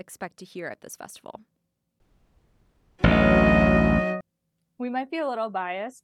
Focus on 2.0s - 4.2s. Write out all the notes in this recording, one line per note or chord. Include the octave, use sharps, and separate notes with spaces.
A1 D2 F#3 D#5